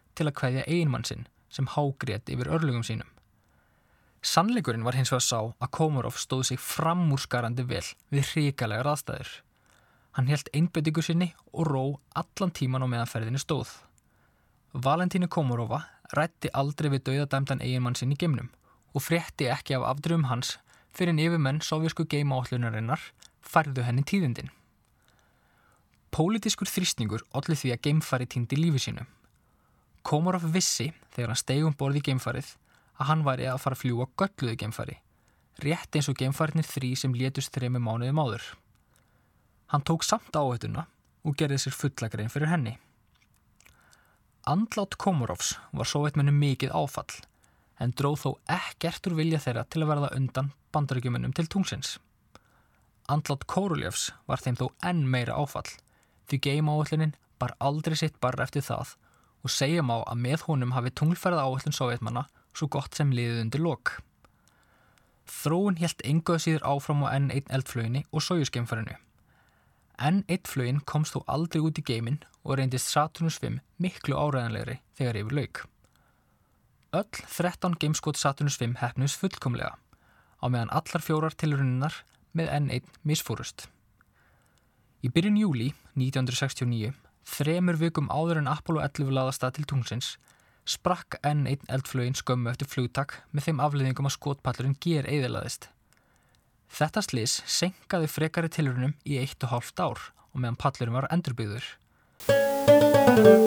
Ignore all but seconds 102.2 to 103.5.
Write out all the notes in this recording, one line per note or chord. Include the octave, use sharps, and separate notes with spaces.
C#4
D4
D4
C#4
B3
A3
G3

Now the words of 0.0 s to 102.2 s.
til að kveðja einmann sinn sem hágrét yfir örlugum sínum. Sannleikurinn var hins vegar sá að Komarov stóð sig framúrskarandi vel við hrikalegar aðstæður. Hann helt einbettingu sinni og ró allan tíman á meðanferðinu stóð. Valentínu Komarova rætti aldrei við dauðadæmdan eiginmann sinn í geimnum og frétti ekki af afdröfum hans fyrir en yfirmenn sovjasku geimaállunarinnar færðu henni tíðindin. Pólitískur þrýstingur allir því að geimfari týndi lífi sínu. Komarov vissi þegar hann stegum borði í geimfarið að hann væri að fara að fljúa gölluðu geimfari, rétt eins og geimfarinir þrý sem létust þremi mánuðum áður. Hann tók samt áhættuna og gerði sér fullagrein fyrir henni. Andlát Komarovs var sovjetmennu mikið áfall en dróð þó ekkert úr vilja þeirra til að verða undan bandaríkjumunum til tungsins. Andlát Kóruljefs var þeim þó enn meira áfall því geimáallinin bar aldrei sitt barra eftir það og segjum á að með honum hafi tunglferða áallin sovjetmanna svo gott sem liðið undir lok. Þróun helt enguð síður áfram á N1 eldflöginni og sojusgeimferinu. N1 flögin komst þó aldrei út í geimin og reyndist Saturnus 5 miklu áræðanlegri þegar yfir lauk. Öll 13 gameskot Saturnus 5 hefnus fullkomlega á meðan allar fjórar tilrunninnar með N1 misfúrust. Í byrjun júli 1969, þremur vikum áður en Apollo 11 laðast að til tungsins, sprakk N1 eldflögin skömmu eftir flugtak með þeim afliðingum að skotpallurinn ger eðilaðist. Þetta slis senkaði frekari tilrunum í eitt og hálft ár og meðan pallurinn var endurbyggður.